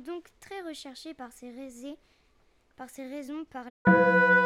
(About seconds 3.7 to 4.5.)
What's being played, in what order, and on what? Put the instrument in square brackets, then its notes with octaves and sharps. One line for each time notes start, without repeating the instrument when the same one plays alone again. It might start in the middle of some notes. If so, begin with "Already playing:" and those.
[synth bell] F#3 [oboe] B4